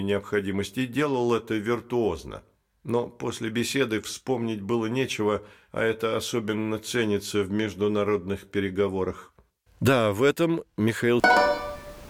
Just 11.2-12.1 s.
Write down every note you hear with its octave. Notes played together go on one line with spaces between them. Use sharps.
F#5
B4
D5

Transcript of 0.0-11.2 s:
необходимость, и делал это виртуозно. Но после беседы вспомнить было нечего, а это особенно ценится в международных переговорах. Да, в этом Михаил